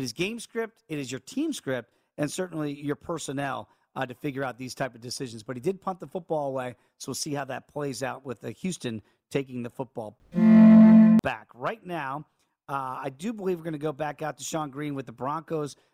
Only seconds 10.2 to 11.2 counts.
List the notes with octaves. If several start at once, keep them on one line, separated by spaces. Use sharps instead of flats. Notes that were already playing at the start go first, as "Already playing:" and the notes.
F3 A3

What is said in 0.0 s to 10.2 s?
is game script. It is your team script, and certainly your personnel uh, to figure out these type of decisions. But he did punt the football away, so we'll see how that plays out with uh, Houston taking the football